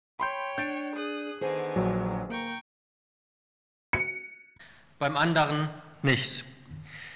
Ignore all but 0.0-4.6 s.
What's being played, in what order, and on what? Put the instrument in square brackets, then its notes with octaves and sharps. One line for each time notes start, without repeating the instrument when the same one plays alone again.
[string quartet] C#5 G5 [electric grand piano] B5 C6 G6
[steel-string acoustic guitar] D4 [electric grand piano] G6 A6 D7
[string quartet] G#4 D#6 F#6
[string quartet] D3 D#3 B3 [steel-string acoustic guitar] G#4 C5 G#5
[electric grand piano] A#1 F#3
[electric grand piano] A#3 [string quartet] G5 A#5 C#6
[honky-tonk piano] C#7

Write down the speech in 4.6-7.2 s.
beim anderen nicht.